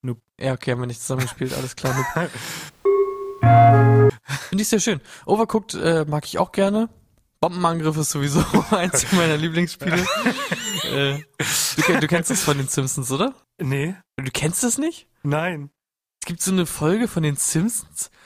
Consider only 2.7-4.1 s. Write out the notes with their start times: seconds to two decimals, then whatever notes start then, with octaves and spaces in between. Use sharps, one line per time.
2.85 G4
3.43 A#2 C#4 F5
3.72 G#4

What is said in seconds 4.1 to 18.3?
Finde ich sehr schön. Overcooked äh, mag ich auch gerne. Bombenangriff ist sowieso eins meiner Lieblingsspiele. äh, du, du, kennst das von den Simpsons, oder? Nee. Du kennst das nicht? Nein. Es gibt so eine Folge von den Simpsons,